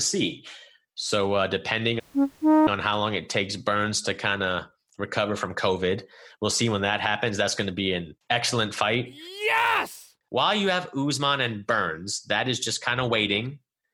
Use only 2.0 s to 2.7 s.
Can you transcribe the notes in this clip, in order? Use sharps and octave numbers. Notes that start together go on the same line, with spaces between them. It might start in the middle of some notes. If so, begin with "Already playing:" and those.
C#4
D#4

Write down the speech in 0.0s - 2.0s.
see. So, uh, depending